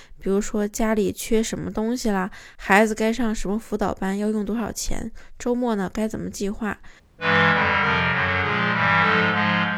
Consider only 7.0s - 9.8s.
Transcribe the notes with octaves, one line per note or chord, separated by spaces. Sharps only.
G2 E3 G#3 B4
F2 D3 G3
F2 C3 F3 A#4
F#2 D3 F#3
A#2 F3 G#3 G#4
G2 E3 G3
G#2 F3 G#3 A4
G#2 F3 G#3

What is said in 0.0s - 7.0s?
比如说家里缺什么东西啦，孩子该上什么辅导班，要用多少钱，周末呢该怎么计划。